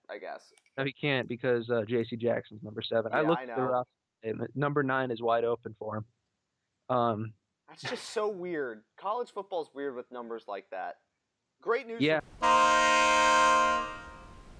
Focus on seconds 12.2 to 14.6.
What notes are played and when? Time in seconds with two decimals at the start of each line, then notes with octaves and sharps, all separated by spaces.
12.43 A#3 D#4 C5